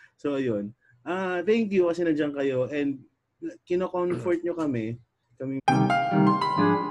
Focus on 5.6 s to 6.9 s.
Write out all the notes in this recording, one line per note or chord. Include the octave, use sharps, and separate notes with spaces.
D2 C3 D#3 G3 G5
F5
D2 C3 D#3 G3
C6
B5
G#2 F3 G#3 D4 G#4